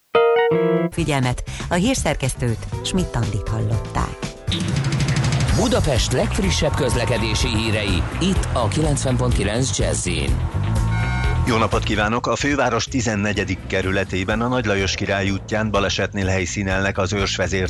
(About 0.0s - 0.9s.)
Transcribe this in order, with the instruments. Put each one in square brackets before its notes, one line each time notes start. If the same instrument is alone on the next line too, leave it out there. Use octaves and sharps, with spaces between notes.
[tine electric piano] A#4 [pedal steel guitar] D#5 F5
[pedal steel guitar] F#5 A#5
E3 F3 E4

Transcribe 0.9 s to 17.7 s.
figyelmet, a hírszerkesztőt Schmidt-Tandit hallották. Budapest legfrissebb közlekedési hírei, itt a 90.9 jazz jó napot kívánok! A főváros 14. kerületében a Nagy Lajos király útján balesetnél helyszínelnek az őrsvezér